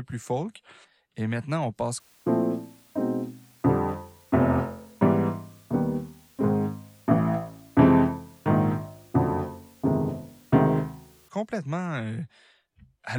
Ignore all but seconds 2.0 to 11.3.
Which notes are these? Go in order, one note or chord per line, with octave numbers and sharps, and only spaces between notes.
A#2 F3 A3 C4 E4
B2 G#3 C4 D#4
F2 D3 G3
F1 E2 C3
G#2 E3 G3 B3
D#2 D#3 G3 B3
G#2 D#3 G#3 C4
A1 A2 E3
F2 C3 E3 G#3 C4
A#1 G#2 D#3
F#1 F2 D3 F#3
G1 F2 C3 D#3 G#3
D2 C3 D#3 G#3 C4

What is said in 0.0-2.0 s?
plus folk. Et maintenant, on passe